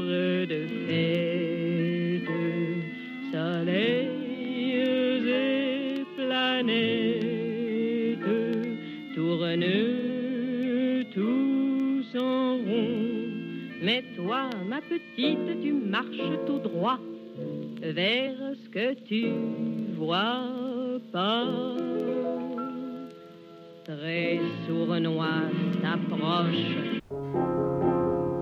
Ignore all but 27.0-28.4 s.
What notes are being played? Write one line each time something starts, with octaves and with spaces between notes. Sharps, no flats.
C#3
F3 C4
C#3
F3 C4
C#3